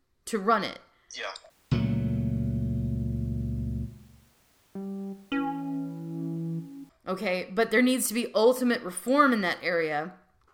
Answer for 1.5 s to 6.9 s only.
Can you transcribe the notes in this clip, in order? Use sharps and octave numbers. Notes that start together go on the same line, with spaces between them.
C#2 A#2 F#3 A3
G3
E3 C#4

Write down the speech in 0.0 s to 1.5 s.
to run it. Yeah.